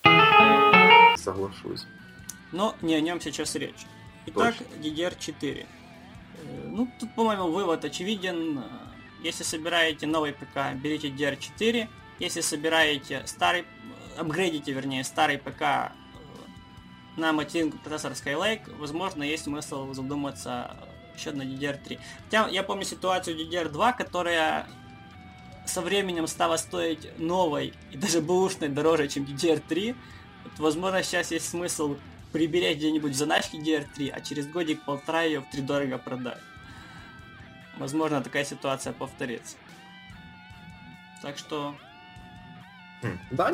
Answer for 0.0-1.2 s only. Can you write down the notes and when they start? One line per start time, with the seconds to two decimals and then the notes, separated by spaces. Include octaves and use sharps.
0.06 E3 G#4
0.19 A4
0.32 G#4
0.40 A3 C#4
0.73 F#3 A4
0.90 A#4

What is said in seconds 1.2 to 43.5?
соглашусь. Но не о нем сейчас речь. Итак, DDR4. Э, ну, тут, по-моему, вывод очевиден. Если собираете новый ПК, берите DDR4. Если собираете старый, апгрейдите, вернее, старый ПК, на материнку процессор Skylake, возможно, есть смысл задуматься еще на DDR3. Хотя я помню ситуацию DDR2, которая со временем стала стоить новой и даже бэушной дороже, чем DDR3. Вот, возможно, сейчас есть смысл приберечь где-нибудь в заначке DDR3, а через годик-полтора ее в три дорого продать. Возможно, такая ситуация повторится. Так что хм, да,